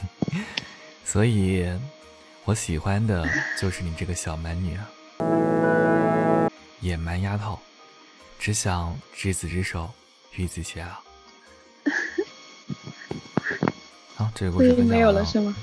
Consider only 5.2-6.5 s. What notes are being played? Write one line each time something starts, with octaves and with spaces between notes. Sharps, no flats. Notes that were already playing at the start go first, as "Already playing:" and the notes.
Already playing: B1 A2 E3
E4
B4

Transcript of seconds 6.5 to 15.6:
野蛮丫头，只想执子之手，与子偕老。好，这个故事分享没有了是吗？